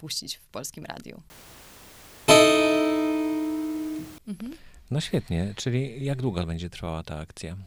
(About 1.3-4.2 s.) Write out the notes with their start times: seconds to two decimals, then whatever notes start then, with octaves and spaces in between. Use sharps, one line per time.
2.28 D#4 E4 A4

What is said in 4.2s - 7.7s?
Mhm. No świetnie, czyli jak długo będzie trwała ta akcja?